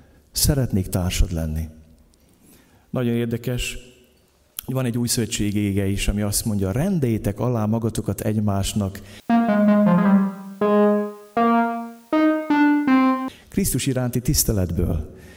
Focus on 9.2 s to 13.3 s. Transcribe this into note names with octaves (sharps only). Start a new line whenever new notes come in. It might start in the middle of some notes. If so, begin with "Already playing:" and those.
A#3
G#3
G#3
F3
G#3
G3
G#3
A#3
D#4
D4
C4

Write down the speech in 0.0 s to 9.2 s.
szeretnék társad lenni. Nagyon érdekes, van egy új szövetségi ége is, ami azt mondja, rendeljétek alá magatokat egymásnak